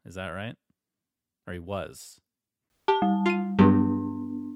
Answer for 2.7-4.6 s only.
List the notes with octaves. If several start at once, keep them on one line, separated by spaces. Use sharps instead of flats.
G4 A5
G3
F4 D#7
G2 F#3 G3 B3 D4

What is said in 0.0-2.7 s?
Is that right? Or he was.